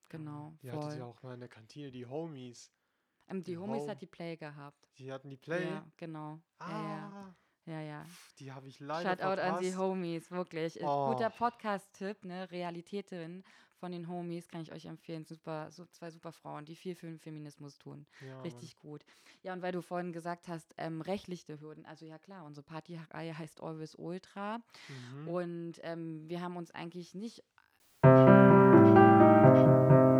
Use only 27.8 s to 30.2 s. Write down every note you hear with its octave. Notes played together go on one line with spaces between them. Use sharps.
C3
G3
G3
A2
G4
D#4
C3
C3
C3